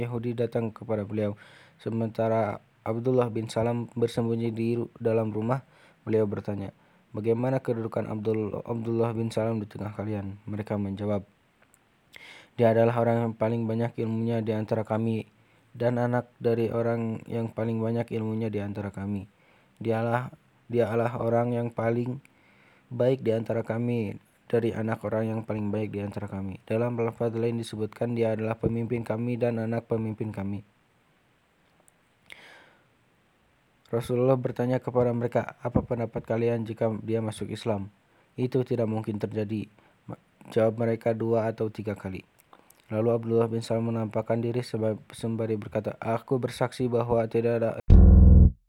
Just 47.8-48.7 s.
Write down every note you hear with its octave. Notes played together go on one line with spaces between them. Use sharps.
E1 B1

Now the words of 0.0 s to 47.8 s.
Yahudi datang kepada beliau. Sementara Abdullah bin Salam bersembunyi di dalam rumah, beliau bertanya, Bagaimana kedudukan Abdul, Abdullah bin Salam di tengah kalian? Mereka menjawab, Dia adalah orang yang paling banyak ilmunya di antara kami dan anak dari orang yang paling banyak ilmunya di antara kami. Dialah dialah orang yang paling baik di antara kami dari anak orang yang paling baik di antara kami. Dalam lafaz lain disebutkan dia adalah pemimpin kami dan anak pemimpin kami. Rasulullah bertanya kepada mereka, "Apa pendapat kalian jika dia masuk Islam?" Itu tidak mungkin terjadi. Jawab mereka dua atau tiga kali. Lalu Abdullah bin Salam menampakkan diri sembari berkata, Aku bersaksi bahwa tidak ada